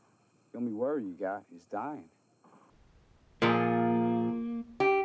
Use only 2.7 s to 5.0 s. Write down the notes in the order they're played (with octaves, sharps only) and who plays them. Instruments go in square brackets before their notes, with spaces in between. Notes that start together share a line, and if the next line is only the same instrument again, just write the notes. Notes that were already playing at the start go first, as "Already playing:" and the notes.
[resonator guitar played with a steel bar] A#2 F3 G#4 [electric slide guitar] A#3
[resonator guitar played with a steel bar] G4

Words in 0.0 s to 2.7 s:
The only worry you got is dying.